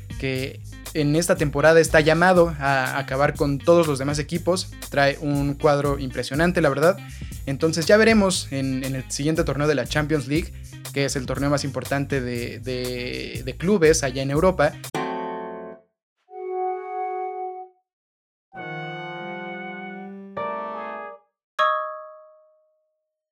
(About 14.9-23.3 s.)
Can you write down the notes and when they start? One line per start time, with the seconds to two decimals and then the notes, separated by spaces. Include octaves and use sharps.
14.94 F2 F#3 A3 C4 G5
16.29 F#4 G#4 F#5
18.54 D#3 F3 F#5
19.15 G3
20.37 G#1 A3 A#4 D5
20.73 G#4
21.59 D#5 C#6 D#6 E6 G#6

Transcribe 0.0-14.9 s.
que en esta temporada está llamado a acabar con todos los demás equipos. Trae un cuadro impresionante, la verdad. Entonces ya veremos en, el siguiente torneo de la Champions League, que es el torneo más importante de, de, clubes allá en Europa,